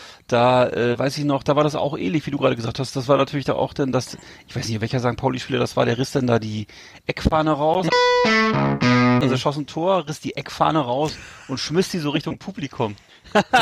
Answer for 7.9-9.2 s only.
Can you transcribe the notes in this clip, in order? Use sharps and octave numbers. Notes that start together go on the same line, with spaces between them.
B4
A3
C#2
B2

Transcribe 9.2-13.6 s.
also er schoss ein Tor, riss die Eckfahne raus und schmiss die so Richtung Publikum.